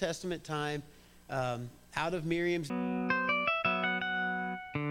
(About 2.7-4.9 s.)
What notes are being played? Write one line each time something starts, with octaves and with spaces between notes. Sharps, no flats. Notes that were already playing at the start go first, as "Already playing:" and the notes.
Already playing: F#3 B3 F#4
C5
D5
E5
F#3 B3 E5
F#5
F#5
D3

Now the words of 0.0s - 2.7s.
Testament time um, out of Miriam's